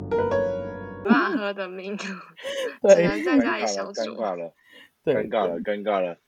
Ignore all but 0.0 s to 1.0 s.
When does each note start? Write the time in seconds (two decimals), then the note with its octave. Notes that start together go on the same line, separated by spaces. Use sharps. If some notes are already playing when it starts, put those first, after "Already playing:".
Already playing: G1 F#2 D3
0.11 A#4
0.18 B4
0.31 C#5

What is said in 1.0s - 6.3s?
没办法喝的命，只能在家里尴尬了，尴尬了，尴尬了，尴尬了！